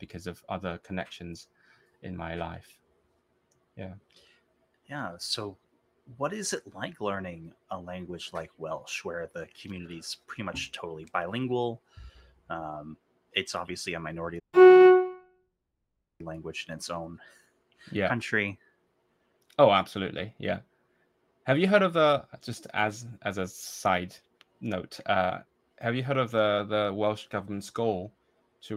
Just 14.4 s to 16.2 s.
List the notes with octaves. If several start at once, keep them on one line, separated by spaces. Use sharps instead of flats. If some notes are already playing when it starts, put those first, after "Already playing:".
F#4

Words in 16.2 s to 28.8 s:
language in its own Yeah. country. Oh, absolutely. Yeah. Have you heard of the just as as a side note? Uh, have you heard of the the Welsh government's goal to